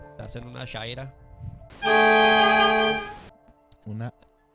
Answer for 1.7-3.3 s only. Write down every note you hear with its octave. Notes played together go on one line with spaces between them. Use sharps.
D3 A3 G#4 G5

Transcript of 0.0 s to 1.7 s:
te hacen una shaira.